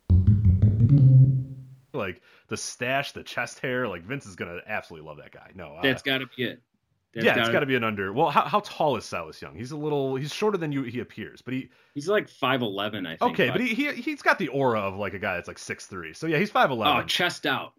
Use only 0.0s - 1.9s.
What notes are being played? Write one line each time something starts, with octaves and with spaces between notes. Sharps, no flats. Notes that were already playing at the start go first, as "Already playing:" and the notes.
F#2
G#2
F#2
G#2
A#2
C#3
C3